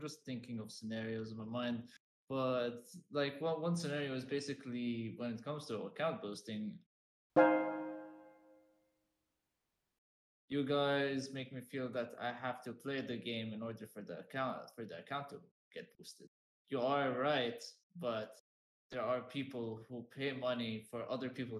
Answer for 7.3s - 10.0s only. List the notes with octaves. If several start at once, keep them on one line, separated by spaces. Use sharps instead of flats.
D#4 C5 F5 G#5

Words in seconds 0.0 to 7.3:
just thinking of scenarios in my mind but like well, one scenario is basically when it comes to account boosting